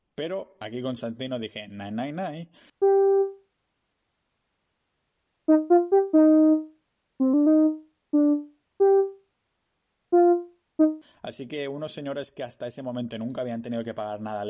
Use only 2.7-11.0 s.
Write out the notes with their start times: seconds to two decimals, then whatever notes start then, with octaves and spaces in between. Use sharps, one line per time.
2.82 G4
5.48 D#4
5.70 F4
5.92 G4
6.13 D#4
7.20 C4
7.34 D4
7.46 D#4
8.13 D4
8.80 G4
10.12 F4
10.79 D#4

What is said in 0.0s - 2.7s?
Pero aquí Constantino dije, nine, nine, nine.